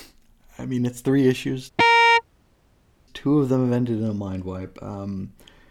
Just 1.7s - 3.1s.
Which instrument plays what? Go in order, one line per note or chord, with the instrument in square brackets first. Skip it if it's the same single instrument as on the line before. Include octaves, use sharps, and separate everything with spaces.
[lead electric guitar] A#4